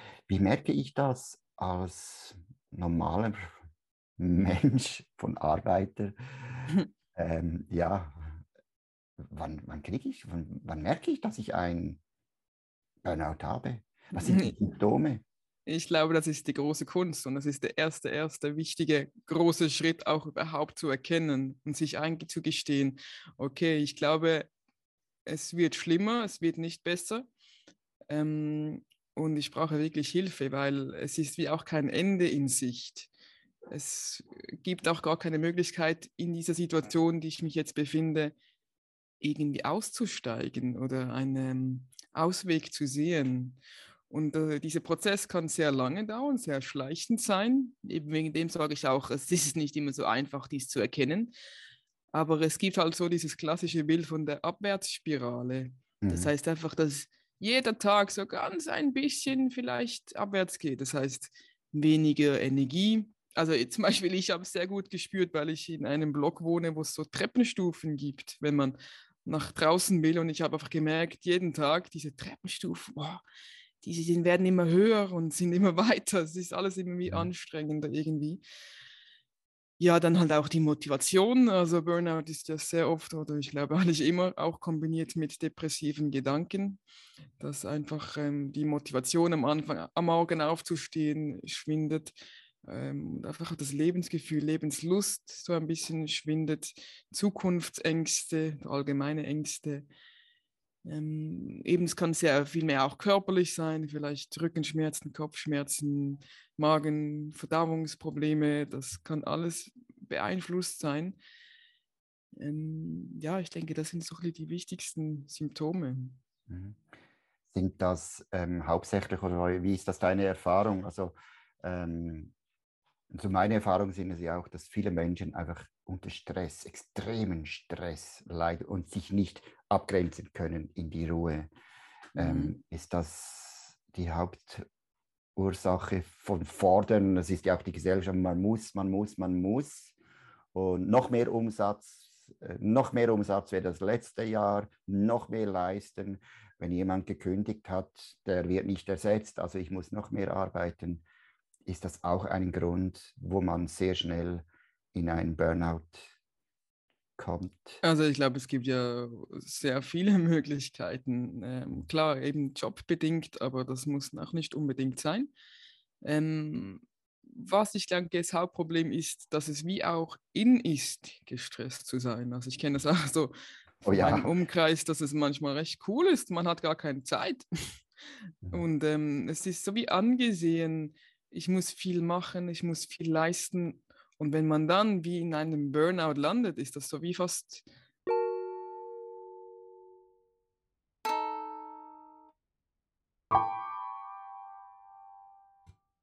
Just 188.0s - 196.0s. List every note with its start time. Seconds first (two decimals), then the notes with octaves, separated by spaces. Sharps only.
188.07 F#4 A#4 A5
191.05 D#4 A4
193.31 G5 A5 B5 C#6 D6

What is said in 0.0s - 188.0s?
Wie merke ich das als normaler Mensch von Arbeiter? ähm, ja, wann, wann kriege ich, wann, wann, merke ich, dass ich ein Burnout habe? Was sind die Symptome? Ich glaube, das ist die große Kunst und das ist der erste, erste wichtige große Schritt, auch überhaupt zu erkennen und sich einzugestehen, okay, ich glaube, es wird schlimmer, es wird nicht besser. Ähm, und ich brauche wirklich Hilfe, weil es ist wie auch kein Ende in Sicht. Es gibt auch gar keine Möglichkeit in dieser Situation, die ich mich jetzt befinde, irgendwie auszusteigen oder einen Ausweg zu sehen. Und äh, dieser Prozess kann sehr lange dauern, sehr schleichend sein. Eben wegen dem sage ich auch, es ist nicht immer so einfach, dies zu erkennen. Aber es gibt halt so dieses klassische Bild von der Abwärtsspirale. Mhm. Das heißt einfach, dass jeder Tag so ganz ein bisschen vielleicht abwärts geht. Das heißt, weniger Energie. Also zum Beispiel, ich habe es sehr gut gespürt, weil ich in einem Block wohne, wo es so Treppenstufen gibt, wenn man nach draußen will. Und ich habe einfach gemerkt, jeden Tag diese Treppenstufen, boah, die, werden immer höher und sind immer weiter. Es ist alles irgendwie anstrengender irgendwie ja, dann halt auch die Motivation. Also Burnout ist ja sehr oft oder ich glaube eigentlich immer auch kombiniert mit depressiven Gedanken, dass einfach ähm, die Motivation am Anfang, am Morgen aufzustehen, schwindet. Ähm, einfach das Lebensgefühl, Lebenslust so ein bisschen schwindet, Zukunftsängste, allgemeine Ängste, ähm, eben, es kann sehr viel mehr auch körperlich sein, vielleicht Rückenschmerzen, Kopfschmerzen, Magen, Verdauungsprobleme, das kann alles beeinflusst sein. Ähm, ja, ich denke, das sind so die wichtigsten Symptome. Mhm. Sind das ähm, hauptsächlich oder wie ist das deine Erfahrung? Also ähm, also meine Erfahrung sind es ja auch, dass viele Menschen einfach unter Stress, extremen Stress leiden und sich nicht abgrenzen können in die Ruhe. Ähm, mhm. Ähm, ist das die Hauptursache von Fordern? Das ist ja auch die Gesellschaft, man muss, man muss, man muss. Und noch mehr Umsatz, äh, noch mehr Umsatz wäre das letzte Jahr, noch mehr leisten. Wenn jemand gekündigt hat, der wird nicht ersetzt, also ich muss noch mehr arbeiten ist das auch ein Grund, wo man sehr schnell in einen Burnout kommt? Also ich glaube, es gibt ja sehr viele Möglichkeiten. Ähm, klar, eben jobbedingt, aber das muss auch nicht unbedingt sein. Ähm, was ich denke, das Hauptproblem ist, dass es wie auch in ist, gestresst zu sein. Also ich kenne das auch so oh, ja. meinem Umkreis, dass es manchmal recht cool ist. Man hat gar keine Zeit. Und ähm, es ist so wie angesehen, ich muss viel machen, ich muss viel leisten. Und wenn man dann wie in einem Burnout landet, ist das so wie fast